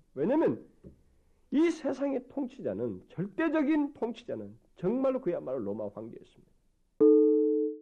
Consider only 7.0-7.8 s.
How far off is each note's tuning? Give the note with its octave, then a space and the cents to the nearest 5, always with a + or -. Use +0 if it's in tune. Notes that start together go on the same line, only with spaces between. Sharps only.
D#4 -15 A4 +0